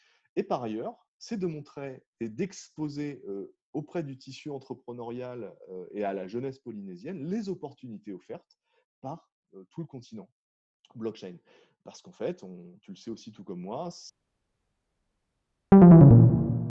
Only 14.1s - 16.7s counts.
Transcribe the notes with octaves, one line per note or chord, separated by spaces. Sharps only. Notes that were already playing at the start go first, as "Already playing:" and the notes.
G3
F3
E3
C#3
A#2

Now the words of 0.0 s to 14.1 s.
Et par ailleurs, c'est de montrer et d'exposer auprès du tissu entrepreneurial euh, et à la jeunesse polynésienne les opportunités offertes par euh, tout le continent blockchain. Parce qu'en fait, tu le sais aussi tout comme moi,